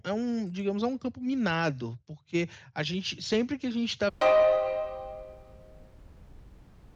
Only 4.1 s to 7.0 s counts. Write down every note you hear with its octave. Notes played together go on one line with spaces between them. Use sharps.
G4 C5 D#5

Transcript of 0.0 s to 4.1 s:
é um, digamos, é um campo minado, porque a gente, sempre que a gente está